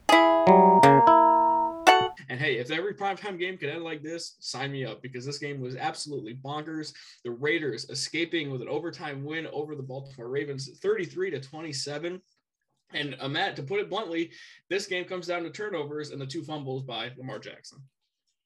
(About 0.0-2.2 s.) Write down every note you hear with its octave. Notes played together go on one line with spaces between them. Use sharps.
E4 G#4
F#3 G3 A#5
C#3 A#3
E4
F#4 A4 F#5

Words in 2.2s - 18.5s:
And hey, if every primetime game could end like this, sign me up because this game was absolutely bonkers. The Raiders escaping with an overtime win over the Baltimore Ravens, 33 to 27. And uh, Matt, to put it bluntly, this game comes down to turnovers and the two fumbles by Lamar Jackson.